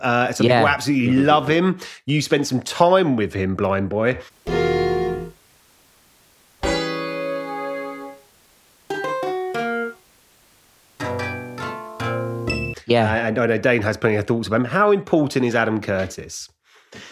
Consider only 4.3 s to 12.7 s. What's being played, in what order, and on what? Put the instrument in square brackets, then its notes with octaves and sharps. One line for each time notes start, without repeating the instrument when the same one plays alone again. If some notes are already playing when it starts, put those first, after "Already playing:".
[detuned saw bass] F1 [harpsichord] E2 [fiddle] F4 A#4 [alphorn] F#4
[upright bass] E3 E4 [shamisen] G3 [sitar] C#4 B4 [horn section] G#4 C#5
[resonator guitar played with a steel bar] G4
C5
F#4
A#3
[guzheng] G2 B2 E4
G4 D5 G#5
A3 F4 A4
A#2 C4
[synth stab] D2 E7 [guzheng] E5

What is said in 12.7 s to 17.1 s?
Yeah. Uh, and I know Dane has plenty of thoughts about him. How important is Adam Curtis?